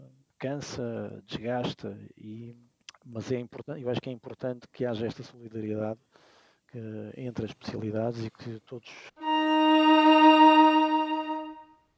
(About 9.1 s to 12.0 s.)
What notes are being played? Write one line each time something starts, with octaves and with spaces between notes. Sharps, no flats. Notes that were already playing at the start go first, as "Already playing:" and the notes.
D#4 A#5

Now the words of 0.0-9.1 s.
cansa, desgasta, e, mas é importante, eu acho que é importante que haja esta solidariedade entre as especialidades e que todos